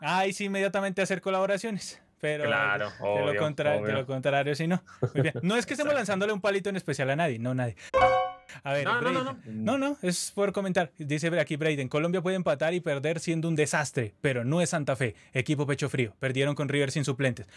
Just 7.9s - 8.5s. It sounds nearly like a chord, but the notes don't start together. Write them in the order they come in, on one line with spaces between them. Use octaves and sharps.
C5 C#6 F#5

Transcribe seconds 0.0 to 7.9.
Ay, sí, inmediatamente hacer colaboraciones. Pero Claro, de, obvio, lo contra- de obvio. lo contrario, sí, no. Muy bien. No es que estemos lanzándole un palito en especial a nadie, no, nadie.